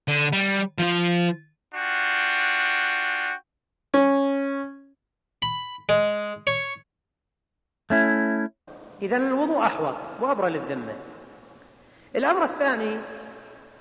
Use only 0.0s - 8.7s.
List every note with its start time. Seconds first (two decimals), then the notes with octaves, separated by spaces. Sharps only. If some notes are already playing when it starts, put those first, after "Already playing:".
0.08 D3
0.33 G3
0.78 F3 F4
1.74 D4 F4 F#4 G5
3.94 C#4
5.42 B5
5.89 G#3
6.47 C#5
7.90 A3 C#4 E4